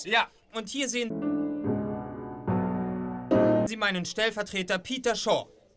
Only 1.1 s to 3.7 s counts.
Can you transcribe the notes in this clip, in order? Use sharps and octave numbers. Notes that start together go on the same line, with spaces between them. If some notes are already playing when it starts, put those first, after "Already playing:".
Already playing: G#2 E3 A3 C#4
D4
C#2 B2 G#3
B1 B2 F#3 B3
B1 A#2 G3 C4 D#4